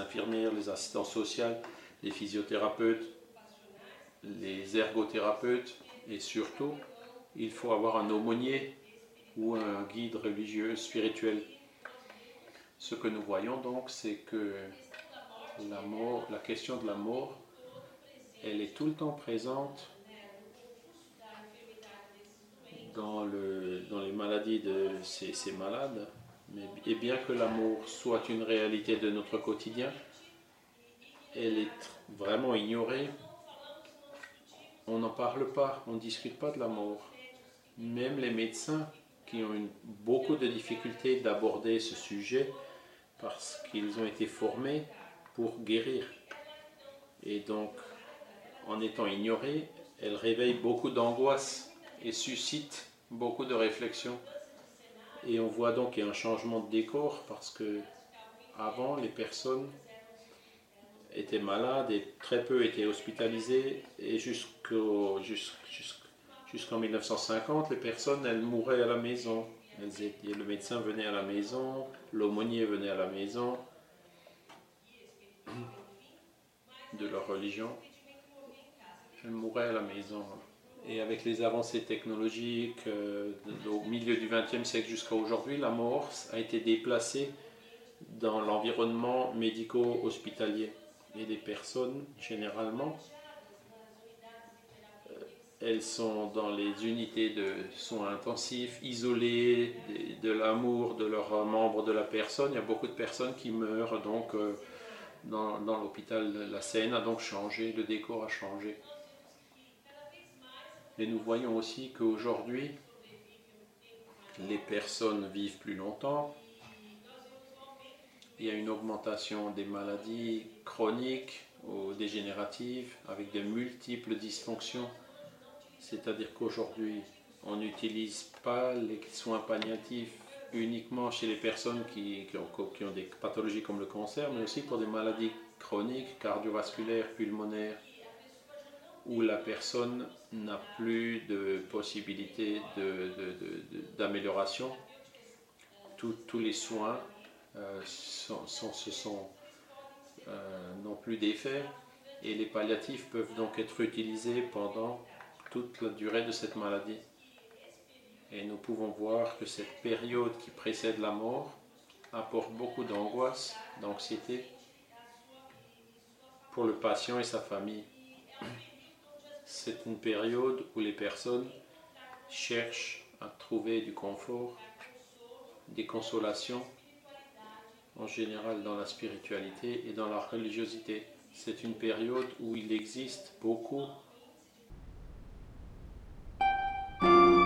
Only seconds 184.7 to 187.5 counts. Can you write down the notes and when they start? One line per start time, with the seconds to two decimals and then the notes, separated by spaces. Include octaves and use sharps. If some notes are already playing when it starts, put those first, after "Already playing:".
186.41 G5
187.02 F#2 F4 F5 D6